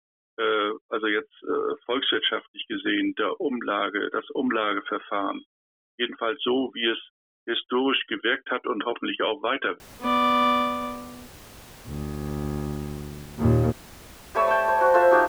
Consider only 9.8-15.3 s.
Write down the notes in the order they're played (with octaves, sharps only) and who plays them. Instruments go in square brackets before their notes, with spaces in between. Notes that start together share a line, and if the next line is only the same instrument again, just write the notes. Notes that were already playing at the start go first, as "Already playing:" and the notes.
[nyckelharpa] B3 D5
[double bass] D2
D#2 A#2
[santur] G3 A3 C#5 E6
G5 A5
C5
F#4
F4 A4 C5 E5
D#4 F#4 G4 F5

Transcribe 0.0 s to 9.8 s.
äh, also jetzt äh, volkswirtschaftlich gesehen, der Umlage, das Umlageverfahren, jedenfalls so, wie es historisch gewirkt hat und hoffentlich auch weiter